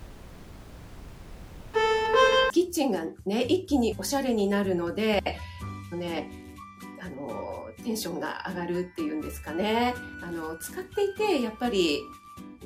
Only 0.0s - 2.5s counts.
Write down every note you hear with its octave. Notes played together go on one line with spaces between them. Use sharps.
A4
C5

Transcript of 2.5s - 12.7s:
キッチンがね、一気におしゃれになるので、ね、あの、テンションが上がるっていうんですかね。あの、使っていて、やっぱり、